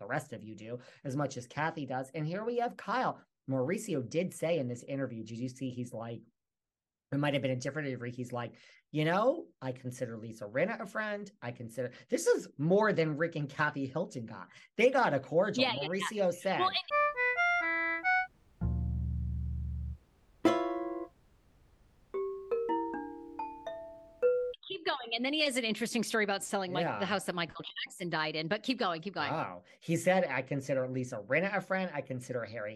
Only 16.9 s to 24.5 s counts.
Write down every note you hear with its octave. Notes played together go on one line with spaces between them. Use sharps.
D5
B4
F5
E4
F#5
D2 A#2 F3
E4 F4 B4 C#5
G4
A#4
E4
D4
A5
E5
B4